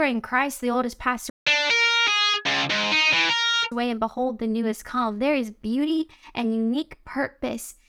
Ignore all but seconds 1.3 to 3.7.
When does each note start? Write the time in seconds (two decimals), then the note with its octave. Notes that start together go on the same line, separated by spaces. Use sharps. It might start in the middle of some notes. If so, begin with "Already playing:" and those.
1.47 D4
1.71 A#4
2.08 G#4
2.47 C#2
2.71 G#2
2.92 D#4
3.13 E3
3.30 A#4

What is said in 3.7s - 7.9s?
away and behold, the new has come. There is beauty and unique purpose